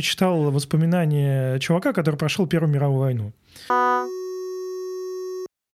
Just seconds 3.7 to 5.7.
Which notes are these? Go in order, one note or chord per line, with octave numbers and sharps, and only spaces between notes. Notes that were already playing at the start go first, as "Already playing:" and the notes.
Already playing: B3 F#4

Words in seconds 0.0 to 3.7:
читал воспоминания чувака, который прошел Первую мировую войну.